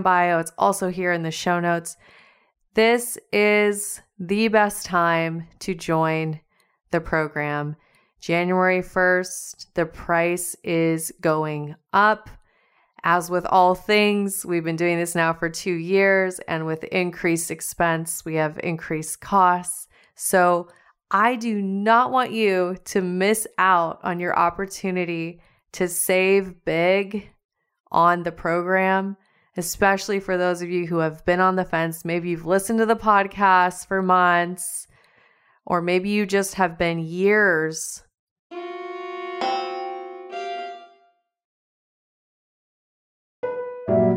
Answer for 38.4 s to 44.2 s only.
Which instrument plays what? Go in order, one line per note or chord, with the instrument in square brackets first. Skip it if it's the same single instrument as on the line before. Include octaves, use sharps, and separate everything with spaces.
[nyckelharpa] F4 F#4
[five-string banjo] C4
[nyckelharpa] G4 F5
[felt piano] B4
[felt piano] A#2 F#3 G3 [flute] E5